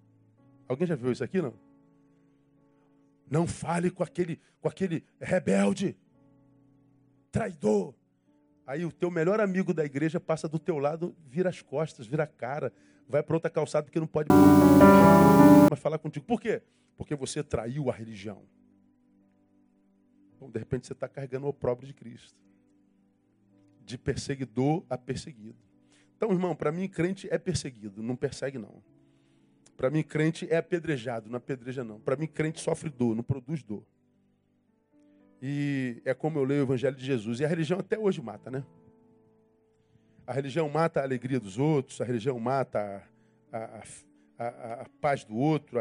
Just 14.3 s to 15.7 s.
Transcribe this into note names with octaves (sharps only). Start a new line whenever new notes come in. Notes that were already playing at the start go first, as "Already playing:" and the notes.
Already playing: F#2 D3 G3 F#4
F#2 F#4
C#4
G3 D5
E3
C#3
D4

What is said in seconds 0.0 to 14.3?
Alguém já viu isso aqui, não? Não fale com aquele, com aquele rebelde, traidor. Aí o teu melhor amigo da igreja passa do teu lado, vira as costas, vira a cara, vai para outra calçada que não pode